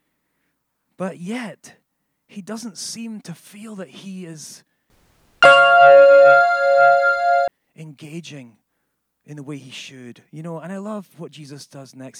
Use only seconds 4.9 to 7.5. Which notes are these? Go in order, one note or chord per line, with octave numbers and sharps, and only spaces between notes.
C#5 F5 F6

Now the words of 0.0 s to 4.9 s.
But yet, he doesn't seem to feel that he is